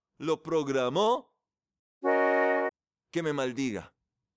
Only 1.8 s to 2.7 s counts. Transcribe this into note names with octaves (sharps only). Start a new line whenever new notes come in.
C#4 F#4 A#4 D#5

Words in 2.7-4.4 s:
que me maldiga.